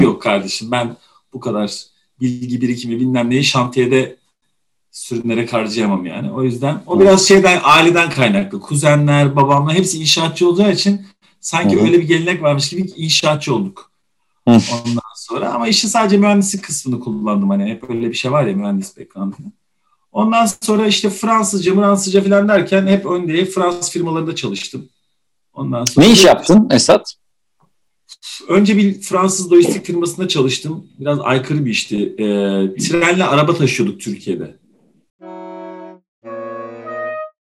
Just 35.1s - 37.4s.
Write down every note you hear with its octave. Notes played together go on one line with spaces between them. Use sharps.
F#3 E4
A#2 B3 C#5
D#5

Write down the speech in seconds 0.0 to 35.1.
Yok kardeşim ben bu kadar bilgi birikimi bilmem neyi şantiyede sürünerek harcayamam yani. O yüzden o biraz şeyden aileden kaynaklı. Kuzenler, babamlar hepsi inşaatçı olacağı için Sanki Hı-hı. öyle bir gelenek varmış gibi inşaatçı olduk. Ondan sonra ama işin sadece mühendislik kısmını kullandım. Hani hep öyle bir şey var ya mühendis background. Ondan sonra işte Fransızca, Fransızca falan derken hep önde Fransız firmalarında çalıştım. Ondan sonra ne iş yaptın Esat? Önce bir Fransız lojistik firmasında çalıştım. Biraz aykırı bir işti. E, trenle araba taşıyorduk Türkiye'de.